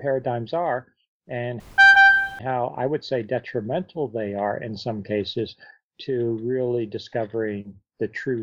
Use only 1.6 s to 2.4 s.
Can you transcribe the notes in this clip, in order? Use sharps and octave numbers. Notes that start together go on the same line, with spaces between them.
G5
G5